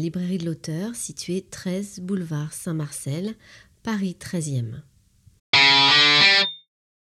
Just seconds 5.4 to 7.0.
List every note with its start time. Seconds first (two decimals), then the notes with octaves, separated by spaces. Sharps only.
5.55 C#3
5.88 D3
6.21 G3